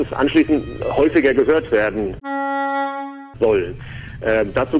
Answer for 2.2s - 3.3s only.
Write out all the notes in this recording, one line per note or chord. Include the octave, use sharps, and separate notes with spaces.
C#4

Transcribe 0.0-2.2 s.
es anschließend häufiger gehört werden